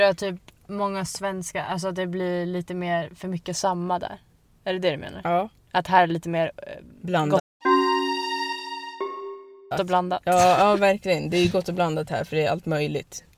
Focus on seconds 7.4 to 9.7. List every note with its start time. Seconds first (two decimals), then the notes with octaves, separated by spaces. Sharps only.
7.65 C#4 F#4 A#5
9.01 G4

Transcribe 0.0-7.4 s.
du att typ många svenskar, alltså att det blir lite mer för mycket samma där? Är det det du menar? Ja, Att här är lite mer eh, blandat.